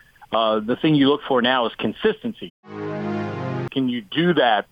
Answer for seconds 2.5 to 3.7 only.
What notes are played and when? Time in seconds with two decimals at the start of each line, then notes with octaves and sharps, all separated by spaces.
2.63 G#2 D#3 G#3 F#4
2.92 F4
3.22 C3 F3 G#3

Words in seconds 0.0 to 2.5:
uh, the thing you look for now is consistency.